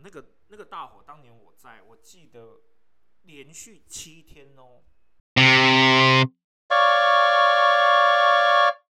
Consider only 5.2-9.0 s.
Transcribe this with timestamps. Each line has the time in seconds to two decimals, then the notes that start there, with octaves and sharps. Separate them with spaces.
5.37 C3
6.71 C#5 D5 F5 C#6